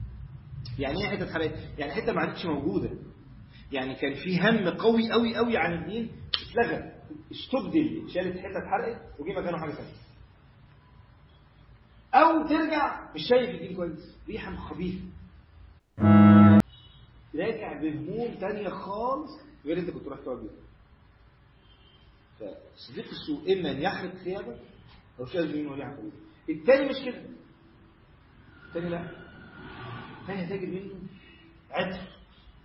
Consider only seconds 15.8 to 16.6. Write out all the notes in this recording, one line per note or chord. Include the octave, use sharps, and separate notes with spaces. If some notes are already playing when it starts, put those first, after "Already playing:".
G#2 E3